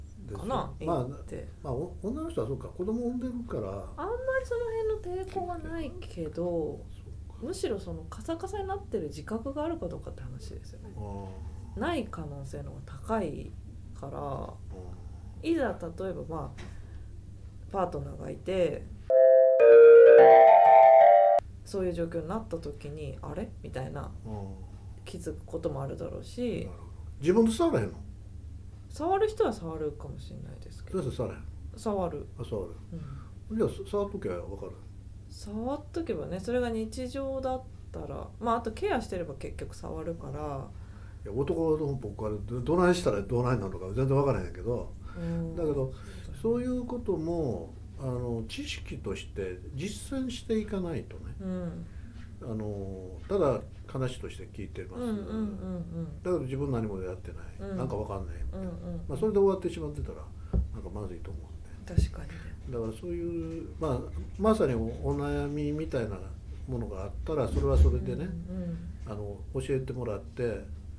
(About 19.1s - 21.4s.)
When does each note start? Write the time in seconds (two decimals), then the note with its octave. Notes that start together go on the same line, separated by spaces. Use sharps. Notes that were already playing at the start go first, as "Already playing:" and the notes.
Already playing: C5 E5
19.60 A#4 D5
19.72 A#4
19.84 A#4
19.95 C5
20.06 A#4 D5
20.18 E5 G5
20.30 E5 G5
20.47 F5 A5
20.65 E5 G5
20.83 E5 G5
21.00 D5 F5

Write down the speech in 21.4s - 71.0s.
そういう状況になった時にあれ？みたいな気づくこともあるだろうし。自分で触らへんの？触る人は触るかもしれないですけど。どうして触る、あ触る。うん、じゃあ触っときゃ分かる。触っとけばねそれが日常だったらまああとケアしてれば結局触るから、いや男の僕からどどないしたらどないなのか全然分からへんやけど。うん。だけどそういうこともあの知識として実践していかないとね。うん。あのただ話として聞いてます、うんうんうんだけど自分何もやってない、うん。なんか分かんない、うんうんうん。まあ、それで終わってしまってたらなんかまずいと思う確かにね。だからそういう、まあ、まさにおお悩みみたいなものがあったらそれはそれでね、うんあの教えてもらって